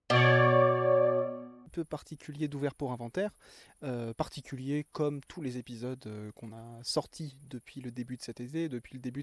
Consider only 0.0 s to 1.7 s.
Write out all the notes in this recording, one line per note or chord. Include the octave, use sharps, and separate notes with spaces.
B2 C#5 D5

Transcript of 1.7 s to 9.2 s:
peu particulier d'ouvert pour inventaire. Euh, particulier comme tous les épisodes euh, qu'on a sortis depuis le début de cet été, depuis le début